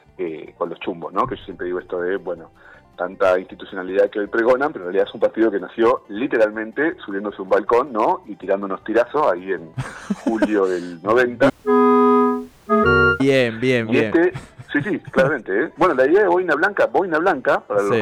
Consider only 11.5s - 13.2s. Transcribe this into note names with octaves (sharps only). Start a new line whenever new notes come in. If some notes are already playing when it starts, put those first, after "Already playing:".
B3 G#4
A3 G#4
E2 D3 F#4 A#4 F6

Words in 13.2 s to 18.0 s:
Bien, bien, Y bien. este, sí, sí, claramente. ¿eh? Bueno, la idea de boina blanca, boina blanca para los Sí.